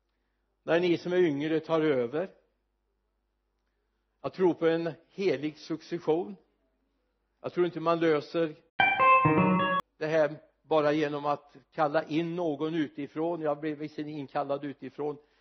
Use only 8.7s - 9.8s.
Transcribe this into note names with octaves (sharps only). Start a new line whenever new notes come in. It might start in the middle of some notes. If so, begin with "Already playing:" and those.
G5
C5
D#3
F#3
C#5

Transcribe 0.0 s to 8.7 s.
när ni som är yngre tar över. Jag tror på en helig succession. Jag tror inte man löser